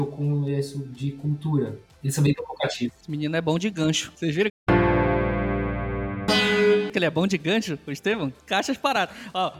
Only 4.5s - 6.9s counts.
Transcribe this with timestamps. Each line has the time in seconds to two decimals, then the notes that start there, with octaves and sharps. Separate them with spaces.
4.68 A#1 G2 D3 F3 A3
6.28 G3 G#3 B3 D4